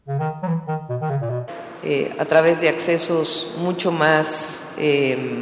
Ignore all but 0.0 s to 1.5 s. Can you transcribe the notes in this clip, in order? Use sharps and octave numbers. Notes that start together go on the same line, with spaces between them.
C#3
D#3
F#3
E3
D#3
B2
D#3
C#3
A#2
B2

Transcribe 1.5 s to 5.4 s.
eh, a través de accesos mucho más eh,